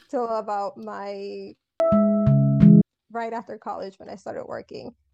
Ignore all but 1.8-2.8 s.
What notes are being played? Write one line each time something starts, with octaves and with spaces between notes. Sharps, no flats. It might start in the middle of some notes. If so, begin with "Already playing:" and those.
Already playing: E5
G#3
C#3
E3 G#3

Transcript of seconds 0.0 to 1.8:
till about my